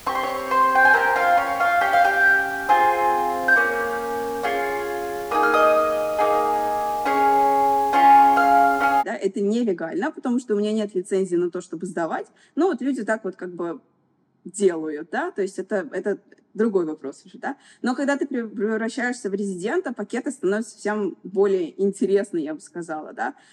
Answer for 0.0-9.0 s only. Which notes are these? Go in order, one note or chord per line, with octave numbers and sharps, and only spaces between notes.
C4 G4 C#6
C6
C#5 C#6
C5 C6
G5
G#5
C4 G4 A#4 A#5
F4 F5
C#4 C#5
F4 F5
C#4 G4 G5
F5
G4 G5
C4 F4 G#4
G6
A#3 C#4
C#4 F4 G#4
A#3 D#4 G#4 D#6
F6
D#5 D#6
A#3 D#4 G#4
C#4 G#4 C#5 C#6
C#4 F4 G#4 C#5 C#6
F5 F6
C#4 G#4 F5 F6